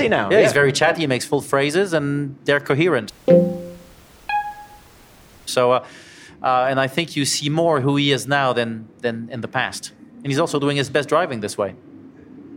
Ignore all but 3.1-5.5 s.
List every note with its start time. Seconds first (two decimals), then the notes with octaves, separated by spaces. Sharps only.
3.28 G2 F3 C4
4.29 G#5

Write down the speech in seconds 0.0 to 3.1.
chatty now. Yeah, yeah, he's very chatty. He makes full phrases, and they're coherent.